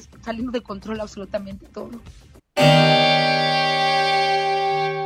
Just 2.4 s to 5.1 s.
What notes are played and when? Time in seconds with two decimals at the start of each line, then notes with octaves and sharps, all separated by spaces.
2.57 D#3 B3 D4 G4 C#5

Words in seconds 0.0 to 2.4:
saliendo de control absolutamente todo.